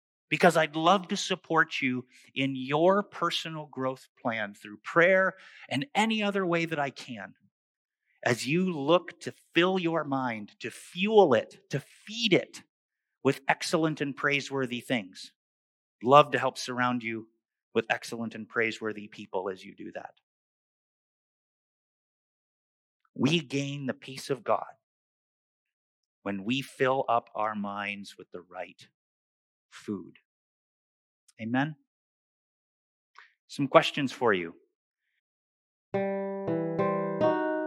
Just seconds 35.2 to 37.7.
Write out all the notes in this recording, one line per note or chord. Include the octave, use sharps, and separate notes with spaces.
G3
E3
G3 C5
D#4 F#4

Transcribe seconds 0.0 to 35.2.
because I'd love to support you in your personal growth plan through prayer and any other way that I can as you look to fill your mind, to fuel it, to feed it with excellent and praiseworthy things. Love to help surround you with excellent and praiseworthy people as you do that. We gain the peace of God when we fill up our minds with the right food. Amen? Some questions for you,